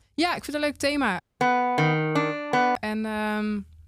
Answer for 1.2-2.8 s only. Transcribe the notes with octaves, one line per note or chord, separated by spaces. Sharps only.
B3
D#3
D4
B3